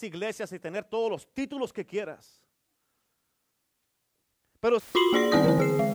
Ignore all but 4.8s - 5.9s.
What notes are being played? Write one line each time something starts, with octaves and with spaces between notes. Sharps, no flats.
F4 F#4 B5 C6 C7 F#7
A#3 G#4 D5 C6 A#6
D#3 B3 C4 D5 D#6 A#6
D3 E3 C4
D3 G#4 C7
G#3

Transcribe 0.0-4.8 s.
iglesias y tener todos los títulos que quieras. Pero